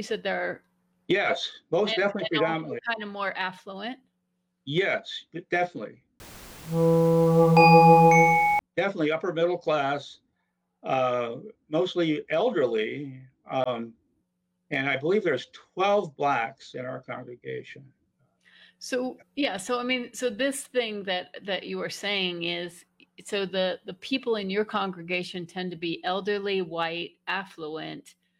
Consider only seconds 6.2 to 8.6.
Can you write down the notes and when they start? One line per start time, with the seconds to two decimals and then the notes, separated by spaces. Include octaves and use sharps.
6.65 E3
7.57 G#5
8.11 C#7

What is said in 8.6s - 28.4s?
definitely upper middle class, uh, mostly elderly. Um, and I believe there's 12 blacks in our congregation. So yeah, so I mean, so this thing that that you were saying is so the the people in your congregation tend to be elderly, white, affluent,